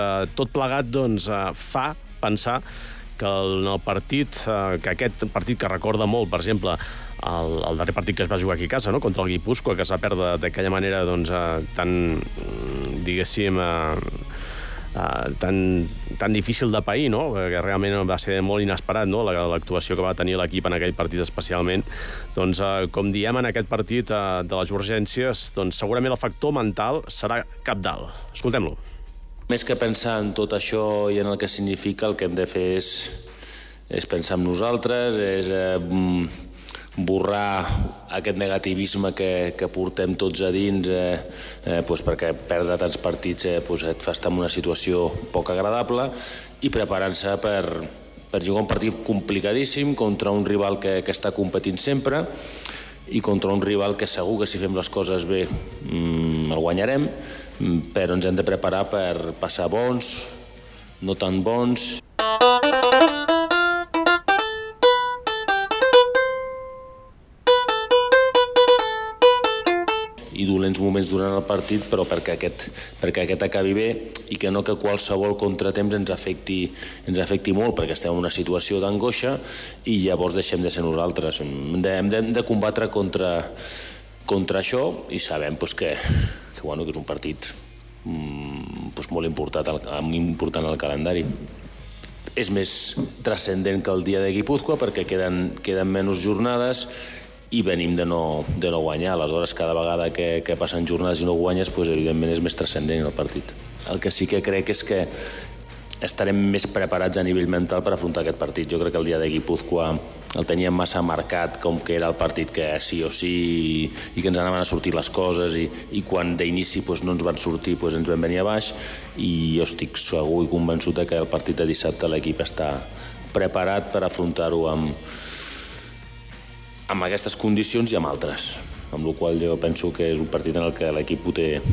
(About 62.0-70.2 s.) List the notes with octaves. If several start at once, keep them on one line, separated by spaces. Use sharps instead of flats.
A3
B3
D4
C4
B3
C4
E4
D4
E4
F4
E4
F4
G4
A4
B4
A4
G4
A4
C5
B4
C5
B4
A4
B4
C5
B4
B4
B4
A4
B4
A4
F4
A4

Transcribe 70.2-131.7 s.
i dolents moments durant el partit, però perquè aquest, perquè aquest acabi bé i que no que qualsevol contratemps ens afecti, ens afecti molt, perquè estem en una situació d'angoixa i llavors deixem de ser nosaltres. Hem de, hem de, combatre contra, contra això i sabem pues, que, que, bueno, que és un partit mm, pues, molt important important al calendari és més transcendent que el dia de Guipúzcoa perquè queden, queden menys jornades i venim de no, de no guanyar. Aleshores, cada vegada que, que passen jornades i no guanyes, pues, evidentment és més transcendent el partit. El que sí que crec és que estarem més preparats a nivell mental per afrontar aquest partit. Jo crec que el dia de Guipúzcoa el teníem massa marcat com que era el partit que sí o sí i, que ens anaven a sortir les coses i, i quan d'inici pues, no ens van sortir pues, ens vam venir a baix i jo estic segur i convençut que el partit de dissabte l'equip està preparat per afrontar-ho amb, amb aquestes condicions i amb altres, amb la qual jo penso que és un partit en el que l'equip ho,